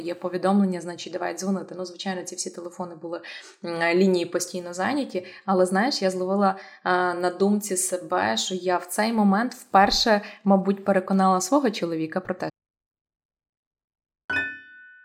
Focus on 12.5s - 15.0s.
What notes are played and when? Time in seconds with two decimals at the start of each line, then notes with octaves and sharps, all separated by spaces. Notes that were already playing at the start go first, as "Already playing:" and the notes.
14.30 F#6
14.33 D#7
14.36 A6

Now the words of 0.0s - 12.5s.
Є повідомлення, значить, давай дзвонити. Ну, звичайно, ці всі телефони були лінії постійно зайняті. Але знаєш, я зловила на думці себе, що я в цей момент вперше, мабуть, переконала свого чоловіка про те,